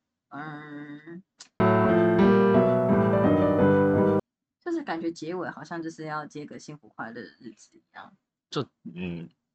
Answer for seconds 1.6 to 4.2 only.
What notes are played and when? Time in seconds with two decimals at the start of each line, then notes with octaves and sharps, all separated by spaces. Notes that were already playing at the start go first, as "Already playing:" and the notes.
Already playing: A2 F#3 E5
1.85 A2 F3
2.19 A#2 G3
2.54 B2 F#3 E5
2.89 A2 E3 G3
3.13 D5
3.24 G2 D#3 F#3 D#5
3.42 D5
3.59 G2 D3 G3 B4
3.93 G#2 D#3 G3